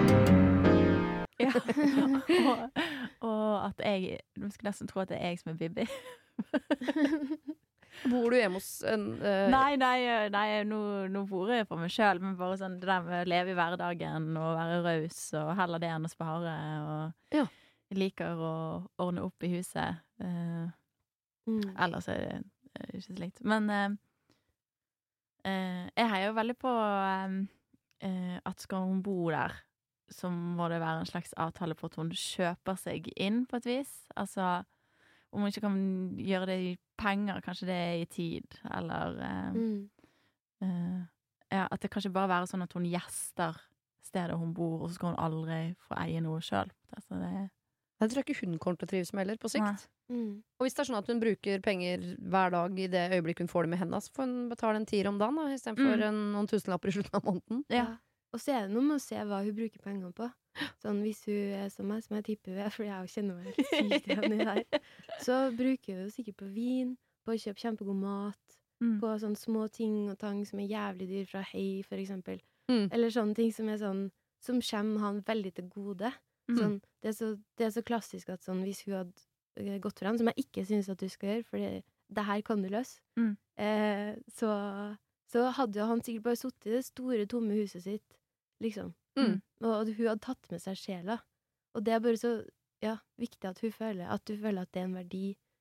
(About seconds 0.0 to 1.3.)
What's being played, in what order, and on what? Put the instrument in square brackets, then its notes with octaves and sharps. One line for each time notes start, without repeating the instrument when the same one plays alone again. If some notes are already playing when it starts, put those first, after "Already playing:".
Already playing: [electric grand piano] C#2 C3 D#3 G3 A#3
[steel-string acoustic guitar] G#2
F#2
[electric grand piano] F3 A#3 D#4 G#4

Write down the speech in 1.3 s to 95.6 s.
ja. og, og at jeg Du skulle nesten tro at det er jeg som er Bibi. Bor du hjemme hos en uh, Nei, nei, nei nå, nå bor jeg for meg sjøl, men bare sånn det der med å leve i hverdagen og være raus og heller det enn å spare. Og Ja. liker å ordne opp i huset. Uh, Mm. ellers er det ikke så likt. Men uh, jeg heier jo veldig på eh, eh, at skal hun bo der, så må det være en slags avtale på at hun kjøper seg inn, på et vis. Altså om hun ikke kan gjøre det i penger, kanskje det er i tid, eller eh, Mm. Eh, ja, at det kanskje bare være sånn at hun gjester stedet hun bor, og så skal hun aldri få eie noe sjøl. Altså det Jeg tror ikke hun kommer til å trives med heller, på sikt. Mm. Og hvis det er sånn at hun bruker penger hver dag i det øyeblikket hun får det med henda, så får hun betale en tier om dagen da, istedenfor Mm. en- noen tusenlapper i slutten av måneden. Ja. Og så er det noe med å se hva hun bruker pengene på. Sånn Hvis hun er som meg, som jeg tipper hun er, fordi jeg kjenner meg sykt igjen i det så bruker hun sikkert på vin, på å kjøpe kjempegod mat, Mm. på sånne små ting og tang som er jævlig dyr, fra Hei, for eksempel. Mm. Eller sånne ting som er sånn Som kommer han veldig til gode. Mm. Sånn, det, er så, det er så klassisk at sånn, hvis hun hadde eh, gått for som jeg ikke syns at du skal gjøre, for det, her kan du løse, Mm. eh, så, så hadde han sikkert bare sittet i det store, tomme huset sitt, liksom. Mm. Og hun hadde tatt med seg sjela. Og det er bare så ja, viktig at hun føler at du føler at det er en verdi